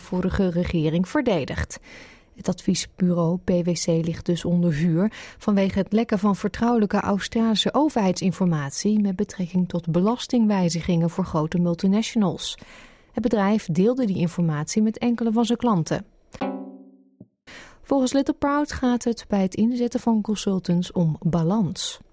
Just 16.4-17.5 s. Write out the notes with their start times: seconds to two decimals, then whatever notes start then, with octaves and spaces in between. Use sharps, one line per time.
16.41 G3 C4 C#4 F#4